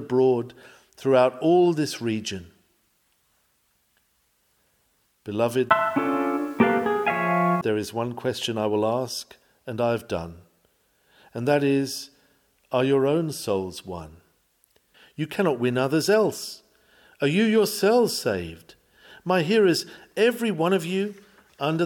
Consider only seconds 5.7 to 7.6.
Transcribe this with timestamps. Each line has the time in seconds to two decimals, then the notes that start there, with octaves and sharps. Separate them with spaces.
5.71 E5 A5 C6 E6 F#6
5.96 C#4 D4 F4 A4 C#5
6.60 A#3 G4 A4 B4 F5
6.86 G#4
7.06 F3 C#5 E5 F5 G#5